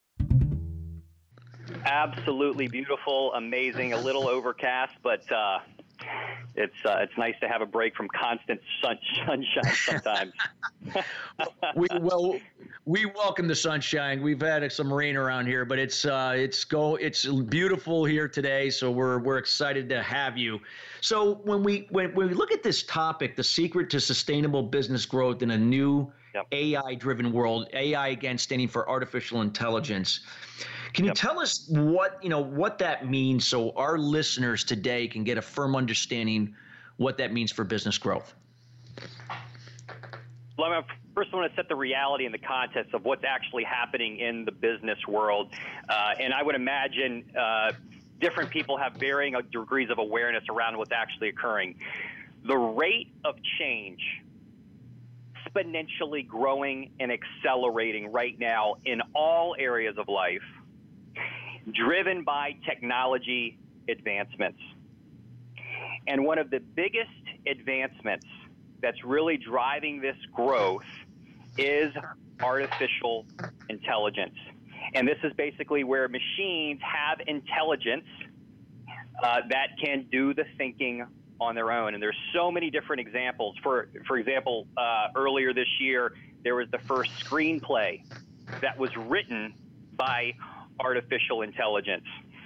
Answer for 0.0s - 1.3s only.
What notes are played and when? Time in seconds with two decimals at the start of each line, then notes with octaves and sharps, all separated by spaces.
0.20 D3
0.30 C3
0.41 D3
0.52 E2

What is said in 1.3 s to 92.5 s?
Absolutely beautiful, amazing, a little overcast, but uh, it's uh, it's nice to have a break from constant sun, sunshine sometimes. we well we welcome the sunshine. We've had some rain around here, but it's uh, it's go it's beautiful here today. So we're we're excited to have you. So when we when, when we look at this topic, the secret to sustainable business growth in a new yep. AI driven world, AI again standing for artificial intelligence. Can you yep. tell us what you know what that means so our listeners today can get a firm understanding what that means for business growth? Well, I first I want to set the reality and the context of what's actually happening in the business world, uh, and I would imagine. Uh, different people have varying degrees of awareness around what's actually occurring. The rate of change exponentially growing and accelerating right now in all areas of life, driven by technology advancements. And one of the biggest advancements that's really driving this growth is artificial intelligence. And this is basically where machines have intelligence uh, that can do the thinking on their own. And there's so many different examples. For for example, uh, earlier this year, there was the first screenplay that was written by artificial intelligence.